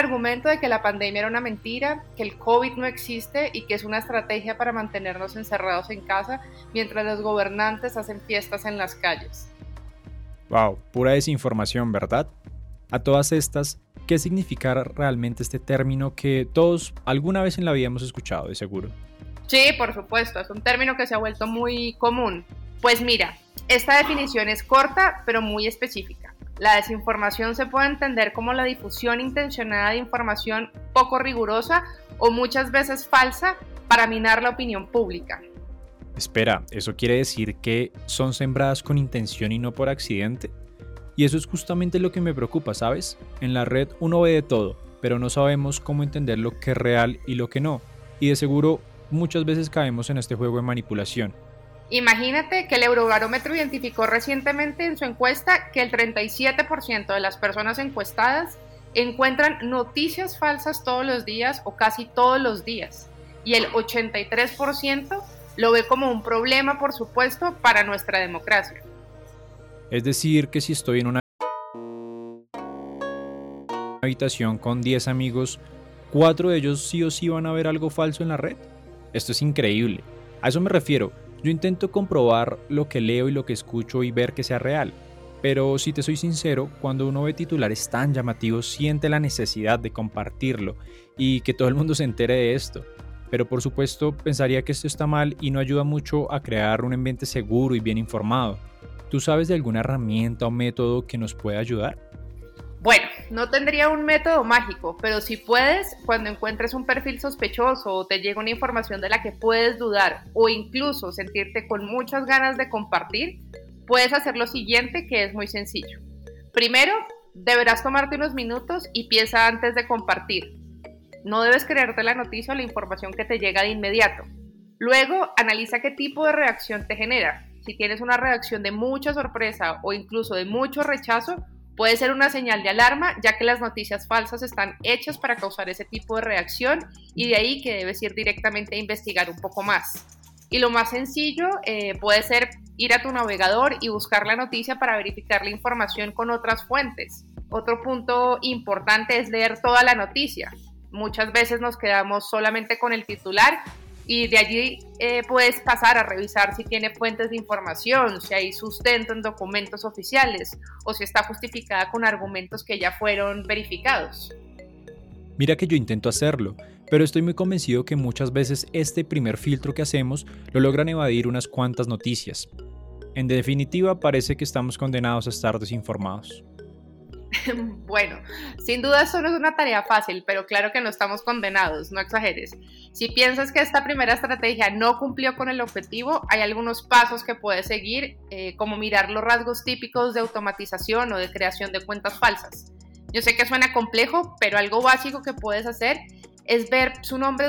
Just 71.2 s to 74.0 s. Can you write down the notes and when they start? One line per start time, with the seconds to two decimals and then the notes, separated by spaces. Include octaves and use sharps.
71.40 A4 B4 D#5
71.74 A#2
72.54 C#2 A#3 F#4
73.01 C#5
73.69 A#2 F#4 A#4